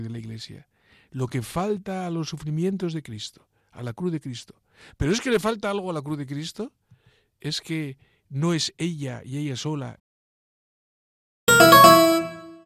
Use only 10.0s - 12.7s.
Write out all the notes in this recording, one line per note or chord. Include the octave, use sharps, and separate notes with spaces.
A#4
E4
C#5
E4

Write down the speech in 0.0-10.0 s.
de la Iglesia, lo que falta a los sufrimientos de Cristo, a la cruz de Cristo. Pero es que le falta algo a la cruz de Cristo, es que no es ella y ella sola,